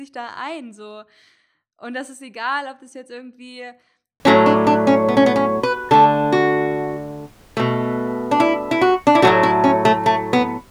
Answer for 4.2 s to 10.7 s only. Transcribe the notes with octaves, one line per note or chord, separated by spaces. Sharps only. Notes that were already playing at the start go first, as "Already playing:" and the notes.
A2 F#3 A3 C#4
D4
D4
C#4
B3
C#4
B3
C#4
B4
D3 A3 A4
F#4
B2 A3
D4
E4
E4
F#4
D4
E4
A2 F#3 A3 F#4
E4
C#4
A3
A3
B3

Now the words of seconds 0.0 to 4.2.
sich da ein, so. Und das ist egal, ob das jetzt irgendwie